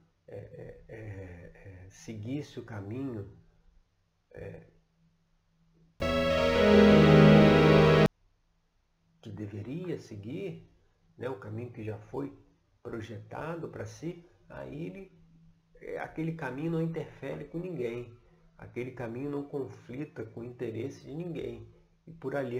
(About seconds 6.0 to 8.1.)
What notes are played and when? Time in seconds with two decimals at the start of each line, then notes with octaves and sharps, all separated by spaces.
6.02 E2 C#5 E5
6.19 E2
6.30 D#5
6.37 E2 A#4 C#5
6.55 G#3 G#4 B4
6.73 E2 G4 A#4
6.91 D#3 E4 G#4
7.02 B4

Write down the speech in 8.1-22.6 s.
que deveria seguir, né, o caminho que já foi projetado para si, aí ele, é, aquele caminho não interfere com ninguém, aquele caminho não conflita com o interesse de ninguém. E por ali